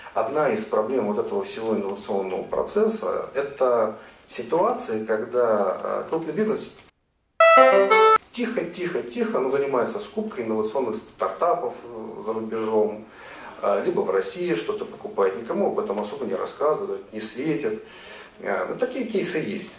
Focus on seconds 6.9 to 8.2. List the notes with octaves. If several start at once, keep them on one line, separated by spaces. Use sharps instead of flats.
E5
C4
G3
A4